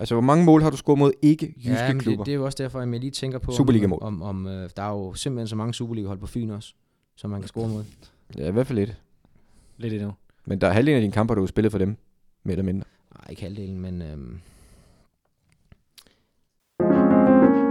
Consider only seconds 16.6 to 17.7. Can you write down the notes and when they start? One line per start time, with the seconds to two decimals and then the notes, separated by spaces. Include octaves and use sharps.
16.80 F3 G#3
16.90 C#4
16.95 G#3 C4
17.11 G#3 C4
17.26 G#3 C4
17.42 A#3 C#4